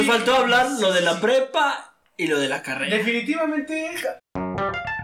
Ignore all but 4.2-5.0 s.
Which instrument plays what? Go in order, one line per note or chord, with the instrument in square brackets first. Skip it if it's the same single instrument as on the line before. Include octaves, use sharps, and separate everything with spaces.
[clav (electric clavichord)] F#2
G3
F5
A5